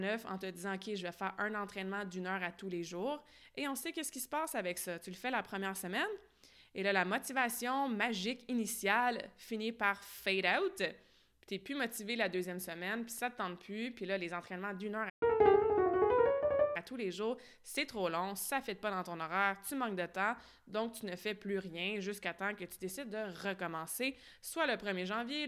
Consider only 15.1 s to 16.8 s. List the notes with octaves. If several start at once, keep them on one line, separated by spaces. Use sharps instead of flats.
A#4
A4
G#4
G4
G#4
A4
G#4
F#4
F4
F#4
G#4
B4
A#4
C#5
D5
C#5
D5